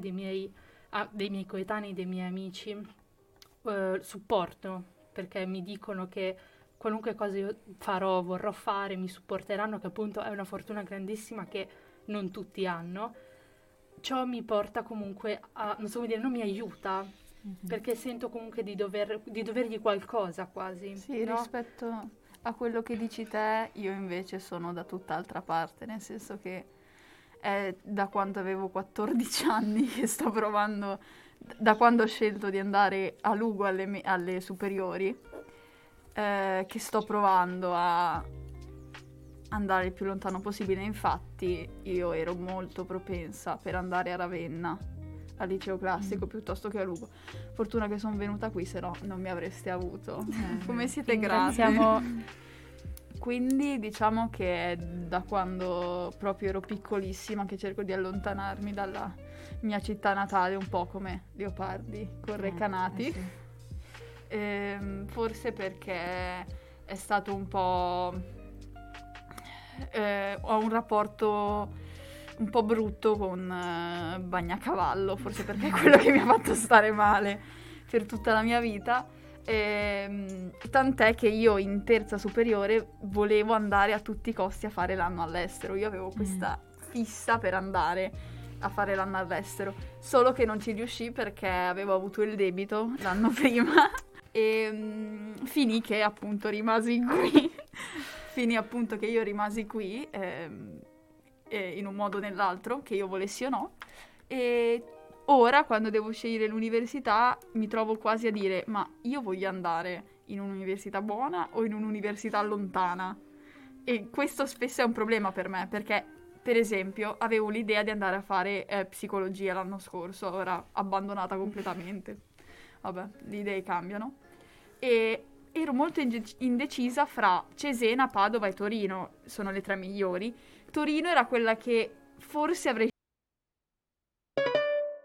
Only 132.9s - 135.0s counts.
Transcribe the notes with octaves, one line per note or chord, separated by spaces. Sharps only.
C#5
B4
D5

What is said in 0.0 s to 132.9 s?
dei miei, ah, dei miei coetanei, dei miei amici, eh, supporto, perché mi dicono che qualunque cosa io farò, vorrò fare, mi supporteranno, che appunto è una fortuna grandissima che non tutti hanno. Ciò mi porta comunque a, non so come dire, non mi aiuta, perché sento comunque di, dover, di dovergli qualcosa quasi. Sì, no? rispetto a quello che dici te, io invece sono da tutt'altra parte, nel senso che è da quando avevo 14 anni che sto provando, da quando ho scelto di andare a Lugo alle, me- alle superiori, eh, che sto provando a andare il più lontano possibile. Infatti io ero molto propensa per andare a Ravenna, al liceo classico, piuttosto che a Lugo. Fortuna che sono venuta qui, se no non mi avreste avuto. Eh, Come siete grati. Quindi diciamo che è da quando proprio ero piccolissima che cerco di allontanarmi dalla mia città natale, un po' come Leopardi con Recanati. Eh, sì. Ehm, forse perché è stato un po'... eh, ho un rapporto un po' brutto con eh, Bagnacavallo, forse perché è quello che mi ha fatto stare male per tutta la mia vita. Ehm, tant'è che io in terza superiore volevo andare a tutti i costi a fare l'anno all'estero. Io avevo questa fissa per andare a fare l'anno all'estero, solo che non ci riuscì perché avevo avuto il debito l'anno prima e mm, finì che appunto rimasi qui. finì appunto che io rimasi qui ehm, eh, in un modo o nell'altro, che io volessi o no. E ora, quando devo scegliere l'università, mi trovo quasi a dire: ma io voglio andare in un'università buona o in un'università lontana? E questo spesso è un problema per me, perché, per esempio, avevo l'idea di andare a fare eh, psicologia l'anno scorso, ora abbandonata completamente. Vabbè, le idee cambiano. E ero molto indecisa fra Cesena, Padova e Torino, sono le tre migliori. Torino era quella che forse avrei